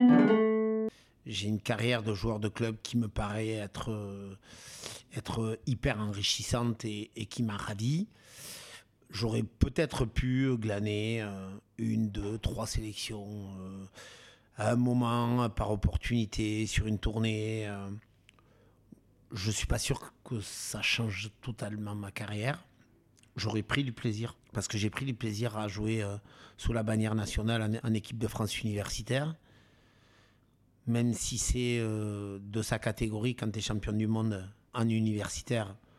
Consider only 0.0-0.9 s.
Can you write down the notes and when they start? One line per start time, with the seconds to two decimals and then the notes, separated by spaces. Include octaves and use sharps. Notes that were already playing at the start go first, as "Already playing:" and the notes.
Already playing: B3
0.09 D3 F#3
0.19 G#3
0.28 A3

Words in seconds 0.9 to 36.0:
j'ai une carrière de joueur de club qui me paraît être, euh, être hyper enrichissante et, et qui m'a ravi j'aurais peut-être pu glaner euh, une, deux, trois sélections euh, à un moment, par opportunité, sur une tournée. Euh. je ne suis pas sûr que ça change totalement ma carrière. J'aurais pris du plaisir, parce que j'ai pris du plaisir à jouer sous la bannière nationale en, équipe de France universitaire. Même si c'est de sa catégorie, quand tu es champion du monde en universitaire,